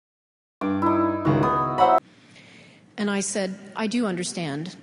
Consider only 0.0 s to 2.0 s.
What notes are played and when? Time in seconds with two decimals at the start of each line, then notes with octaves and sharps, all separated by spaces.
0.61 G2 D6
0.82 D#4 E4
1.25 C#2 D#3 F#4
1.43 B3 D#6
1.78 F#3 C5 E5 F#5 B5